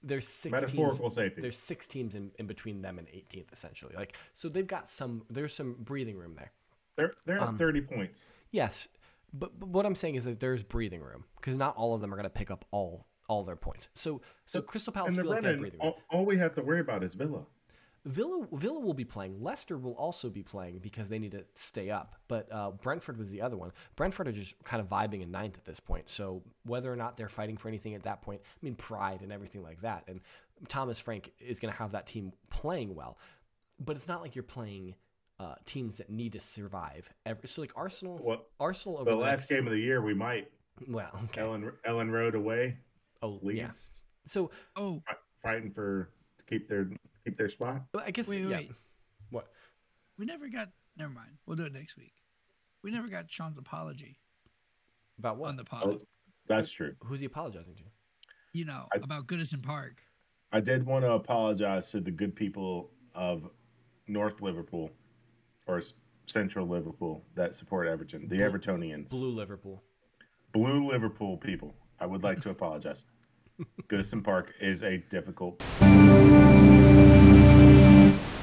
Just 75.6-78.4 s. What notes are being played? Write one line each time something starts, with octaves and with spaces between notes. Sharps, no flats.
D2 G#2 C3 G3 D4 D7